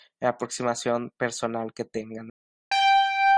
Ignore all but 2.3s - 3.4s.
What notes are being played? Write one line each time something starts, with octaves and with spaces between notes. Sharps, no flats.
G5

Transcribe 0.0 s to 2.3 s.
aproximación personal que tengan.